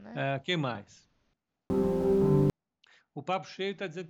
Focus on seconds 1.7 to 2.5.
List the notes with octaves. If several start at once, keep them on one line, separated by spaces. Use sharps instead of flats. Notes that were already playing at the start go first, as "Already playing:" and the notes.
Already playing: F2 G3 C4
C4
G3
D3